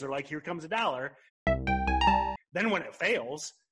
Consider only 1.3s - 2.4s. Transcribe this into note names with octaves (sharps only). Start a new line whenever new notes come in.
C2 E5
C2 G5
C2 G#5
A#5
G3 A5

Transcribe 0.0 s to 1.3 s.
They're like, here comes a dollar.